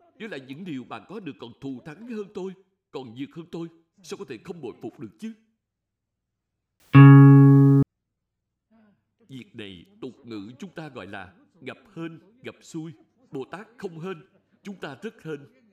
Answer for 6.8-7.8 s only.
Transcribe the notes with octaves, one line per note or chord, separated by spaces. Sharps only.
C#3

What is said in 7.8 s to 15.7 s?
Việc này tục ngữ chúng ta gọi là gặp hên, gặp xui. Bồ Tát không hên, chúng ta rất hên.